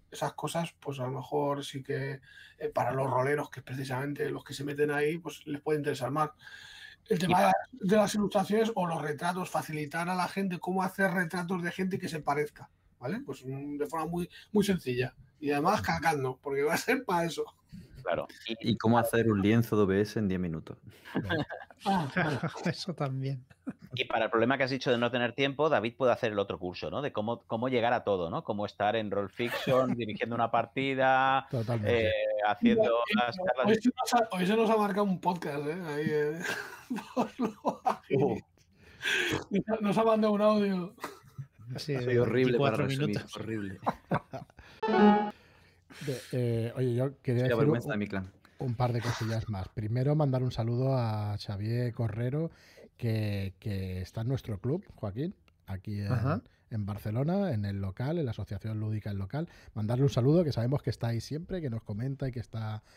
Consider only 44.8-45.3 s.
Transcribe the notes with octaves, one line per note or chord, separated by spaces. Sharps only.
A4
A3
F#4
G#3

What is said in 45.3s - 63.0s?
Eh, oye, yo quería decir un, par de cosillas más. Primero, mandar un saludo a Xavier Correro, que, está en nuestro club, Joaquín. aquí en, Barcelona, en el local, en la Asociación Lúdica El Local. Mandarle un saludo, que sabemos que está ahí siempre, que nos comenta y que está,